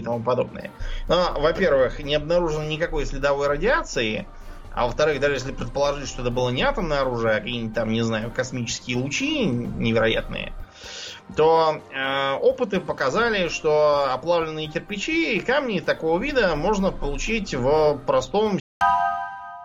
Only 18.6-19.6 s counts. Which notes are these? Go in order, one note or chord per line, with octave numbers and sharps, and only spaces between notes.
F5 G5 A5 B5 D#6 G6